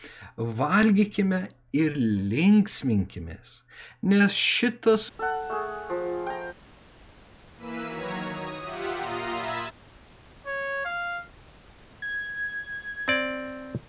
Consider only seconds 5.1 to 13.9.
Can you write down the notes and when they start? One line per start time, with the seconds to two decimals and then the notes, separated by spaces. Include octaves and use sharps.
5.19 A4 F#5
5.50 A3 G#4
5.90 F3
6.26 G5 A#5
7.56 E3 A#3 B4 E6 B6 D#7
7.88 D#3 F#3 C#5 A#5 G#6
8.25 D#6
8.60 F4 G4 E5 F#5
8.95 A#2 F4 A#5 C6 D#6
9.31 E5 B5 E6 G#6 A6 B6
10.47 C#5
10.85 F5
12.02 G#6
13.08 C4 D5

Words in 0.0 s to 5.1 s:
Valgykime ir linksminkimės, nes šitas